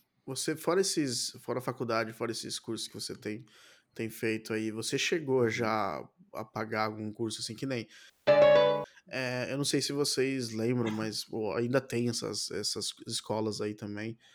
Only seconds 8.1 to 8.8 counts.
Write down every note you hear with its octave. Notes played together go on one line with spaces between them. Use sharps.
D3 G#3 D5
C#5
B4